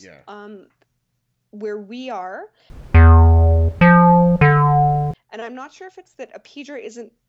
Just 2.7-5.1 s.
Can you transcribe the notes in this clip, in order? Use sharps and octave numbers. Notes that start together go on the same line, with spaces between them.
E2
F3
D3